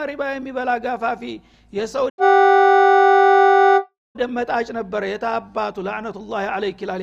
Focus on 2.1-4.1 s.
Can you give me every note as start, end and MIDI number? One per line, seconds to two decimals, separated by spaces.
2.21 3.77 67
2.21 3.77 78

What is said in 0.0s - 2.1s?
ሪባ የሚበላ ጋፋፊ የሰው